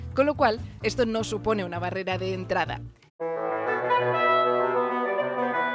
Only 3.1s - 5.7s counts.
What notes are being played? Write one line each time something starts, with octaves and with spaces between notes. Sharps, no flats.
E3
A2
E3
B2 A4
B2
B4
B2
B2 E5
B2
B2
C3
B3
B3
G3 D5
D5
C3
B3 C5
E3 B4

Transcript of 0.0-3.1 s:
con lo cual esto no supone una barrera de entrada.